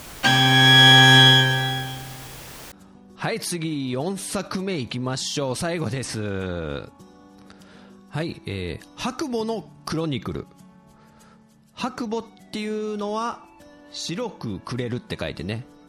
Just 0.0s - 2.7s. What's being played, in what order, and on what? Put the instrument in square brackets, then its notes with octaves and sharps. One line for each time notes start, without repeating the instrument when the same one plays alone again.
[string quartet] C3 G5 G#6